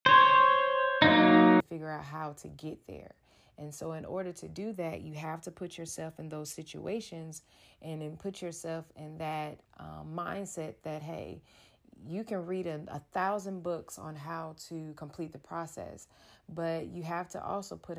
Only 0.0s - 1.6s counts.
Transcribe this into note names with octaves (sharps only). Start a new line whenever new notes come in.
C5 C#5
F#3 A#3 D#4